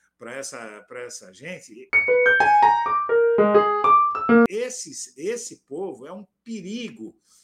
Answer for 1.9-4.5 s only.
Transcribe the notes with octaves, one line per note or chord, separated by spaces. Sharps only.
C#7
B4
G6
G#5
A#5
D6
A#4
G#3
G#4
D6
E6
A#3